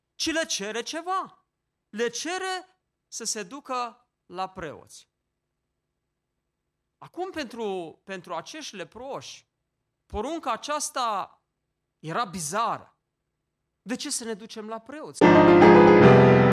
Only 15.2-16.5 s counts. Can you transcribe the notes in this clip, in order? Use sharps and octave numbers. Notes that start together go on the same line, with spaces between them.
G#1 G#2 F3 D4
D#4
F4
G#1 G#2 F3 G#4
B4
G#4
F1 F2 C3 G3 B3